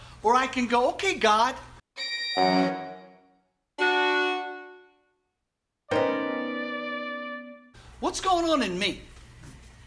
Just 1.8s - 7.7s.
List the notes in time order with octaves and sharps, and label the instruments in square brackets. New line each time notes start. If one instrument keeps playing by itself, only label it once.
[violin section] A#6 D7
[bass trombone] F#2 [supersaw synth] E3 F#3 C#4 [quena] F#5
[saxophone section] D4 F#4
[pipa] D#3 C5 [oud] B3 C#4 D#4 [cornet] D5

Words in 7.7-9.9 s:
what's going on in me?